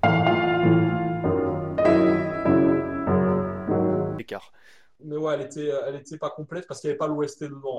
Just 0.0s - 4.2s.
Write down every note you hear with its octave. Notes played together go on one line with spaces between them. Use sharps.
A2 E3 F5
F4 F5
A2 E3
F#2 D#3 F#3
D#5
F#2 D#3 F#3 E4 E5
F#2 C#3 F#3 E4 E5
F#2 C#3 F#3
G#2 D#3 F#3